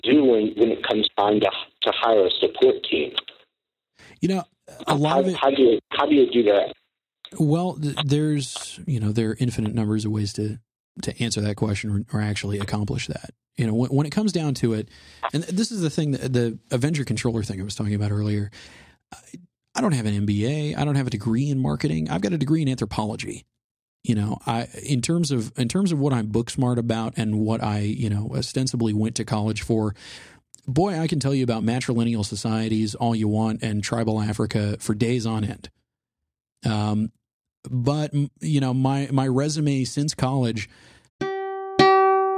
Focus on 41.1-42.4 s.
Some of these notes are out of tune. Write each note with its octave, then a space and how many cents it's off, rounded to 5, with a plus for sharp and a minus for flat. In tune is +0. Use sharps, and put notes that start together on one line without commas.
G4 -25
G4 -35